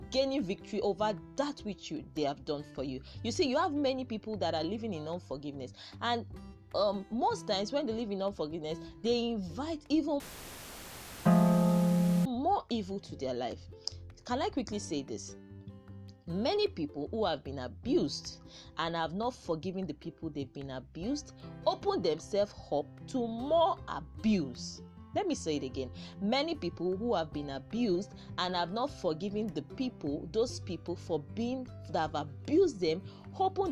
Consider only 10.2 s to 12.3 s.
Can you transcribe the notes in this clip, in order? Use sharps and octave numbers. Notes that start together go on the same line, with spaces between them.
F3 G#3 A3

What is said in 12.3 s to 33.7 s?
more evil to their life. Can I quickly say this? Many people who have been abused and have not forgiven the people they've been abused open themselves up to more abuse. Let me say it again. Many people who have been abused and have not forgiven the people, those people for being that have abused them, open